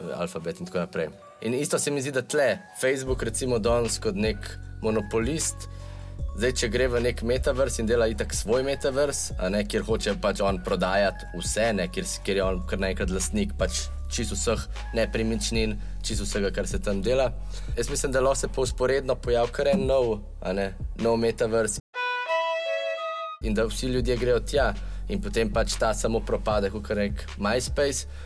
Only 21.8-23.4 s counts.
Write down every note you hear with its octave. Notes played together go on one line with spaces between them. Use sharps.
B4
E5 B5
C#5
D#6